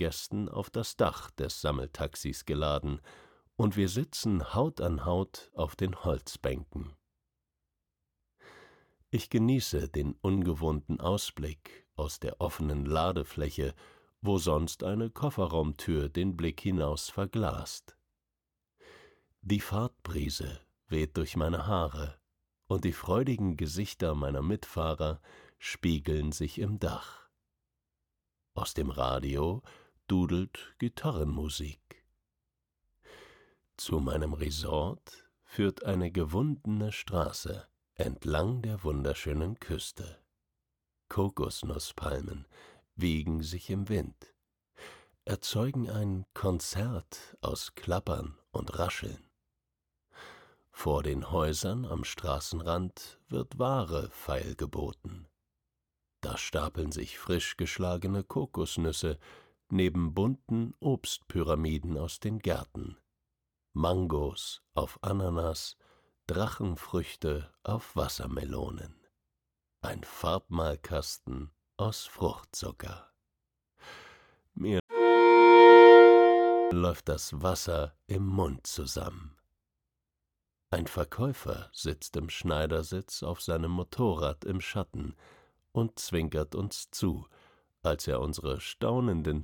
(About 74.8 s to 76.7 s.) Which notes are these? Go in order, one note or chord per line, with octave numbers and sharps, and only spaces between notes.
F4 A#4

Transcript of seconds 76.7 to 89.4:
läuft das Wasser im Mund zusammen. Ein Verkäufer sitzt im Schneidersitz auf seinem Motorrad im Schatten und zwinkert uns zu, als er unsere staunenden